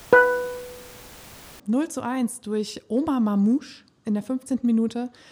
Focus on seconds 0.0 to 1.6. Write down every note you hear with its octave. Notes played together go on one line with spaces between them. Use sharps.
B4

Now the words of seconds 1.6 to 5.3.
0 zu 1 durch Omar Mamouche in der 15. Minute,